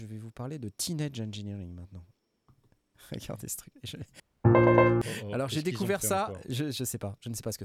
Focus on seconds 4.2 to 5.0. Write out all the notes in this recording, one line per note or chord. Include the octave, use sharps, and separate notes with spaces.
A#1 A#2 F3
C5
C5
C5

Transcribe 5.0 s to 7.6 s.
Oh, alors j'ai découvert ça, je, je sais pas, je ne sais pas ce que